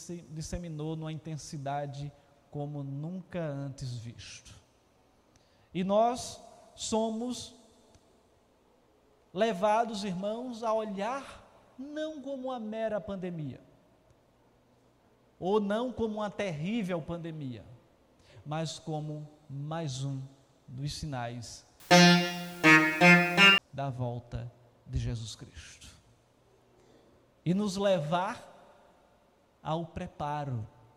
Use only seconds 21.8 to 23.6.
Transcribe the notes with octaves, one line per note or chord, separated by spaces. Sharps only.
F3
D#3
F3
G3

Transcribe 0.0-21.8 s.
disseminou numa intensidade como nunca antes visto. E nós somos levados, irmãos, a olhar não como uma mera pandemia, ou não como uma terrível pandemia, mas como mais um dos sinais